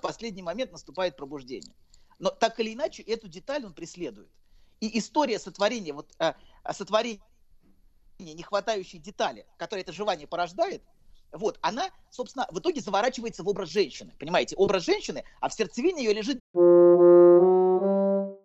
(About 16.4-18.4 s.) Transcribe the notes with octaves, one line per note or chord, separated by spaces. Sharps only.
F3
F3
F#3
G3